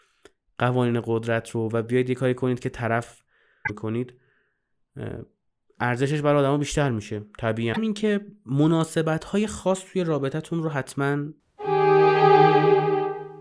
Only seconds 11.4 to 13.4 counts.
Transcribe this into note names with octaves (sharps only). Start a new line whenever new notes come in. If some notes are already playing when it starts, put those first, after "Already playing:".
D#3 G4 G#4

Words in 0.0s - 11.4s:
قوانین قدرت رو و بیاید یه کاری کنید که طرف می‌کنید ارزشش برای آدما بیشتر میشه. طبیعی. همین که مناسبت های خاص توی رابطتون رو حتما